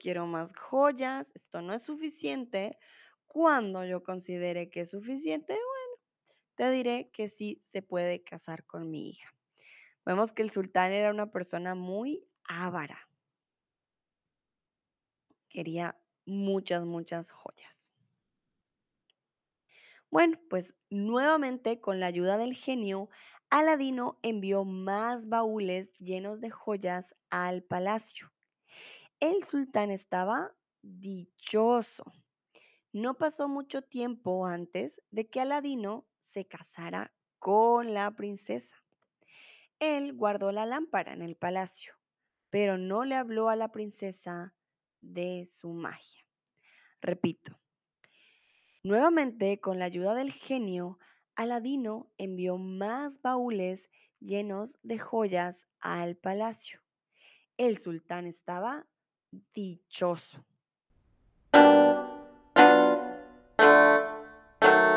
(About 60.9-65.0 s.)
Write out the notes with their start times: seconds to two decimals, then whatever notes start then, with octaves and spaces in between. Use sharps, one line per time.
61.54 B2 G3 A#3 D4
62.56 F#3 B3 D4 F4
63.59 D3 F3 A3
64.62 D#3 F#3 A3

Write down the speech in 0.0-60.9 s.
quiero más joyas, esto no es suficiente. Cuando yo considere que es suficiente, bueno, te diré que sí se puede casar con mi hija. Vemos que el sultán era una persona muy avara. Quería muchas, muchas joyas. Bueno, pues nuevamente con la ayuda del genio, Aladino envió más baúles llenos de joyas al palacio. El sultán estaba dichoso. No pasó mucho tiempo antes de que Aladino se casara con la princesa. Él guardó la lámpara en el palacio, pero no le habló a la princesa de su magia. Repito, nuevamente con la ayuda del genio, Aladino envió más baúles llenos de joyas al palacio. El sultán estaba dichoso.